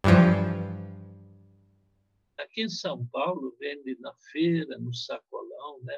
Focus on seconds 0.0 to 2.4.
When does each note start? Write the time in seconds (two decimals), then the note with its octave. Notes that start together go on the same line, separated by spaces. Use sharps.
0.04 G2 E3 F3